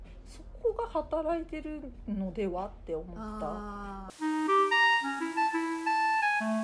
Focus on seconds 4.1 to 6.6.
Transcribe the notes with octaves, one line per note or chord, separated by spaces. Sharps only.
D#4
G4
A#5
C#4
E4
A5
E4
A5
G#5
A3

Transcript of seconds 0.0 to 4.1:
そこが働いてるのではって思った。